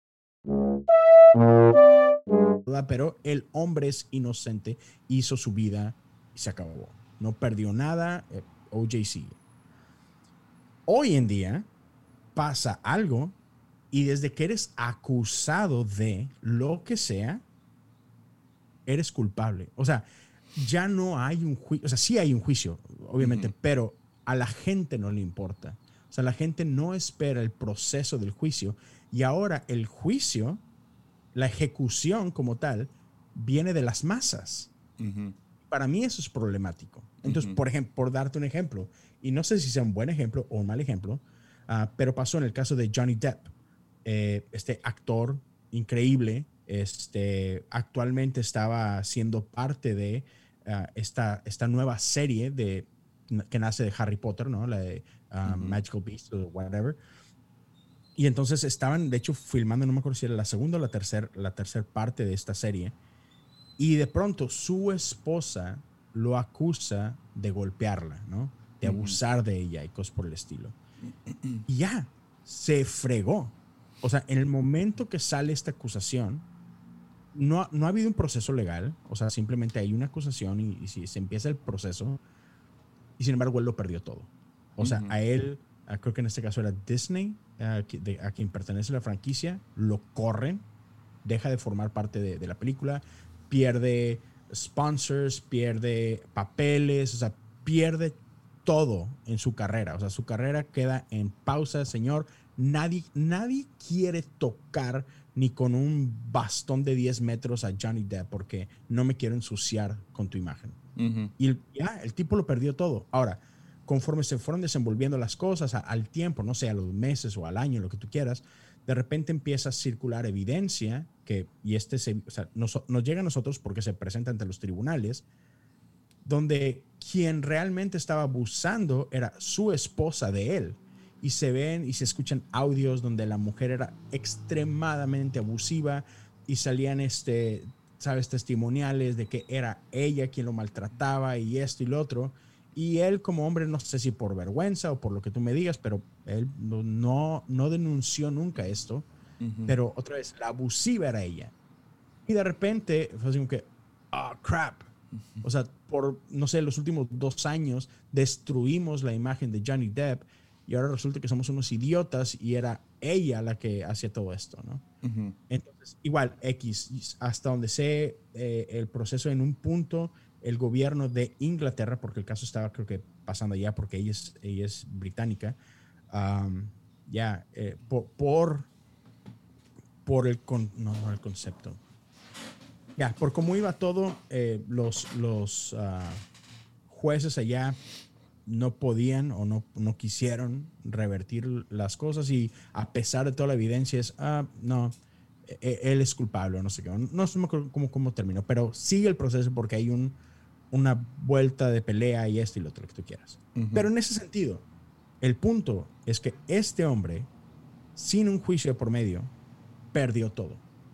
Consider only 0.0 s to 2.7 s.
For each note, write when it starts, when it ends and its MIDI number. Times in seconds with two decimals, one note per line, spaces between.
0.47 0.75 37
0.89 1.31 76
1.34 1.69 46
1.73 2.11 60
1.73 2.11 74
2.28 2.52 43
2.28 2.52 56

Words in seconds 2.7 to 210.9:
pero el hombre es inocente, hizo su vida y se acabó. No perdió nada, eh, OJ sigue. Hoy en día pasa algo y desde que eres acusado de lo que sea, eres culpable. O sea, ya no hay un juicio, o sea, sí hay un juicio, obviamente, pero a la gente no le importa. O sea, la gente no espera el proceso del juicio y ahora el juicio, la ejecución como tal, viene de las masas. Para mí eso es problemático. Entonces, por ejemplo, por darte un ejemplo, y no sé si sea un buen ejemplo o un mal ejemplo, ah, pero pasó en el caso de Johnny Depp. Eh, este actor increíble, este, actualmente estaba siendo parte de ah, esta, esta nueva serie de, que nace de Harry Potter, ¿no? La de ah, Magical Beasts o whatever. Y entonces estaban, de hecho, filmando, no me acuerdo si era la segunda o la tercera la tercer parte de esta serie. Y de pronto su esposa lo acusa de golpearla, ¿no? De abusar de ella y cosas por el estilo. Y ya, se fregó o sea, en el momento que sale esta acusación, no, no ha habido un proceso legal, o sea, simplemente hay una acusación y, si se empieza el proceso, y sin embargo él lo perdió todo. O sea, a él, creo que en este caso era Disney, a, quien pertenece la franquicia, lo corren, deja de formar parte de, de la película, pierde sponsors, pierde papeles, o sea, pierde todo en su carrera. O sea, su carrera queda en pausa, señor. Nadie, nadie quiere tocar ni con un bastón de 10 metros a Johnny Depp porque no me quiero ensuciar con tu imagen. Y ya, el tipo lo perdió todo. Ahora, conforme se fueron desenvolviendo las cosas al tiempo, no sé, a los meses o al año, lo que tú quieras, de repente empieza a circular evidencia que, y este se, nos, nos llega a nosotros porque se presenta ante los tribunales, donde quien realmente estaba abusando era su esposa de él. Y se ven y se escuchan audios donde la mujer era extremadamente abusiva y salían este sabes testimoniales de que era ella quien lo maltrataba y esto y lo otro y él como hombre no sé si por vergüenza o por lo que tú me digas pero él no no denunció nunca esto. Pero otra vez la abusiva era ella. Y de repente fue así como que oh crap o sea por no sé los últimos dos años destruimos la imagen de Johnny Depp y ahora resulta que somos unos idiotas y era ella la que hacía todo esto, ¿no? Entonces, igual, X, hasta donde sé, eh, el proceso en un punto el gobierno de Inglaterra, porque el caso estaba creo que pasando allá porque ella es, ella es británica, ya, eh, por, por, el, no, el concepto. Ya, por cómo iba todo, eh, los, los ah, jueces allá no podían o no, no quisieron revertir las cosas y a pesar de toda la evidencia es, ah, no, e, e, él es culpable no sé qué. No cómo, cómo terminó, pero sigue el proceso porque hay un, una vuelta de pelea y esto y lo otro que tú quieras. Pero en ese sentido, el punto es que este hombre, sin un juicio por medio, perdió todo.